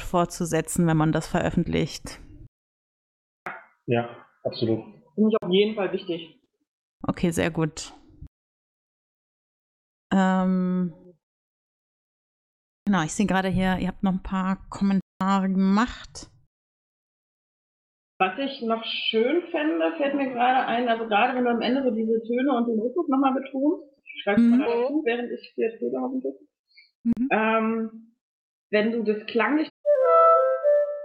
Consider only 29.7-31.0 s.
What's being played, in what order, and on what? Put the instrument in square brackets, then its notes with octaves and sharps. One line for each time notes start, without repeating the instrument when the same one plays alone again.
[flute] D5
C5
[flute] B4 [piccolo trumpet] E5
[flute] C5
D5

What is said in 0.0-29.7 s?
vorzusetzen, wenn man das veröffentlicht. Ja, absolut. Finde ich auf jeden Fall wichtig. Okay, sehr gut. Ähm, genau, ich sehe gerade hier, ihr habt noch ein paar Kommentare gemacht. Was ich noch schön fände, fällt mir gerade ein, also gerade wenn du am Ende so diese Töne und den Rhythmus nochmal betonst, schreibst du Mhm. mal dazu, während ich dir erzähle hoffentlich. Mhm. Ähm, wenn du das klanglich